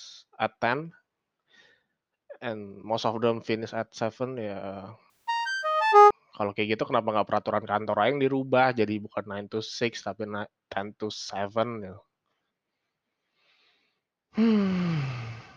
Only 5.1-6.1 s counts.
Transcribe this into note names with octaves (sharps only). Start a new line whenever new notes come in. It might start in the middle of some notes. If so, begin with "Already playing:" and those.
A#5
G6
D#5
A5
G#4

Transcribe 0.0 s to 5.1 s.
at 10 and most of them finish at 7 ya